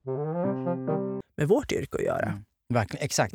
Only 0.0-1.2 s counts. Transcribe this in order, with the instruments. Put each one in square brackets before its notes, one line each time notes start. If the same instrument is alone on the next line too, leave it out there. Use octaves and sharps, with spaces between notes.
[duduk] C3
D3
D#3
F3
[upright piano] C3 [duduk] G3
[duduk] F3
[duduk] D#3 [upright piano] G3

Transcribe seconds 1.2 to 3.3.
med vårt yrke att göra. Mm. Verkligen, exakt.